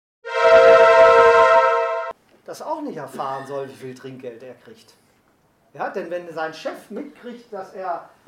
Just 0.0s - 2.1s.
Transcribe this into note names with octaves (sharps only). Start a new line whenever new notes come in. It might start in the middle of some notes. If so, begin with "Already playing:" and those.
A#4 C5 E5